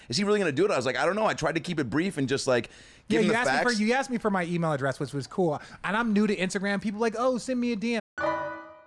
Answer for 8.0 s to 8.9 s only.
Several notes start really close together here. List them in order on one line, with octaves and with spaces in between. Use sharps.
F#6 D5 D#5 B5